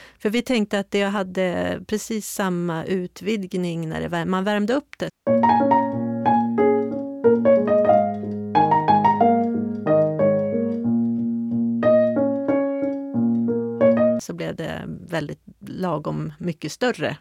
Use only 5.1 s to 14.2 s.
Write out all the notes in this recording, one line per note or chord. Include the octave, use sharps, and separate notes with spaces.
A#2 C#5
A#5
G#5
C#4
A#5
A#2
A#2 G#5
C#4 G#4
C#4
A#2 A#4
C#5
G#3
D#5
D#5
G#2 F5
G#2
D#3 G#5
A#5
G#2 G#5
A#5
A#3 F5
G#2
D#3 D#5
G#2 C#5
A#3
A#2
A#2
A#2
A#2 D#5
C#4
C#4 C#5
C#4
A#2
A#3
A#2 C#5
D#5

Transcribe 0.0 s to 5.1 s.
För vi tänkte att det hade precis samma utvidgning när det, man värmde upp det